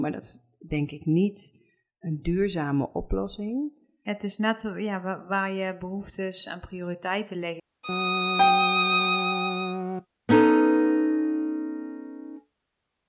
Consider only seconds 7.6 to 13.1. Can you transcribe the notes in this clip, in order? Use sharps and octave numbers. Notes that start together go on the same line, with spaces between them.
F#3 D#6
G5
B3 C#4 D#4 A4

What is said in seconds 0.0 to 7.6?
Maar dat is denk ik niet een duurzame oplossing. Het is net ja, waar je behoeftes en prioriteiten liggen.